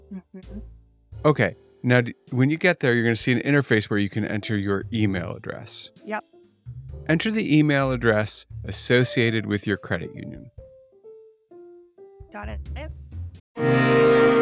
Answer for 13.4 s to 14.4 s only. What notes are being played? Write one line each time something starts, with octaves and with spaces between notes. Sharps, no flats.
C3 D#3 A#3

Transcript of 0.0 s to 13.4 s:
Mm-hmm. Okay. Now, when you get there, you're going to see an interface where you can enter your email address. Yep. Enter the email address associated with your credit union. Got it.